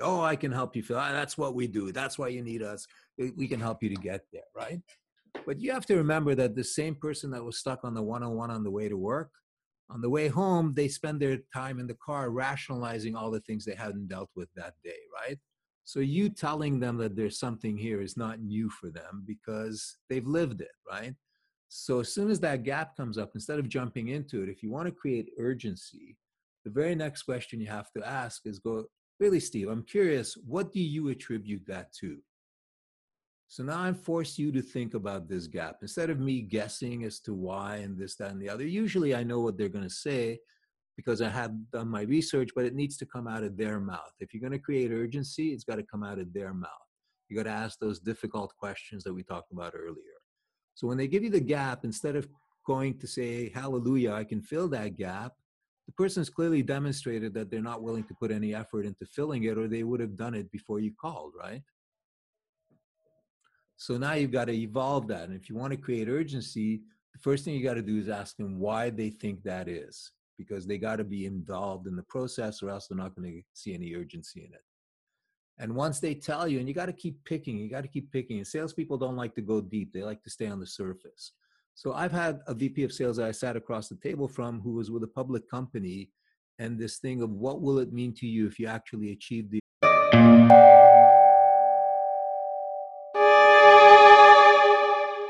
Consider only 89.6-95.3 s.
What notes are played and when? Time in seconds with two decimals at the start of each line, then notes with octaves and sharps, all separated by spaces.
89.83 D5 D#5
90.13 A#2
90.50 D5 F#5 G5
93.17 G#4 D5